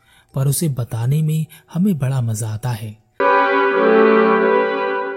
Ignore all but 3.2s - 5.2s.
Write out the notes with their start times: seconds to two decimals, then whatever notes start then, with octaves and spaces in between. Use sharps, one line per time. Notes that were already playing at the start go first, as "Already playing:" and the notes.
Already playing: C#4 G4 B4
3.74 F#3 A3 C#4 G4 B4
4.40 C#4 G4 B4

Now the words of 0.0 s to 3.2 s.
पर उसे बताने में हमें बड़ा मज़ा आता है।